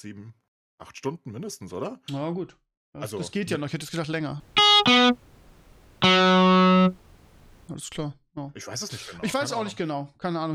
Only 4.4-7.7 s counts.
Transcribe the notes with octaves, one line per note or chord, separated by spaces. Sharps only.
G#4
B3
F#3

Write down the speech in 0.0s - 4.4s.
sieben, acht Stunden mindestens, oder? Na gut. Das, Also- das geht ja noch. Ich hätte jetzt gedacht länger.